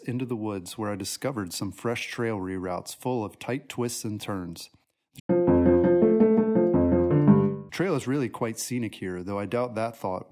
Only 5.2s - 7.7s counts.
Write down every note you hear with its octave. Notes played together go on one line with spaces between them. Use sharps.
F3
F2
F3
F3
A3
A3
A3
F3
F2
F3
D3
G2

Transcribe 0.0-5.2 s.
into the woods where I discovered some fresh trail reroutes full of tight twists and turns. The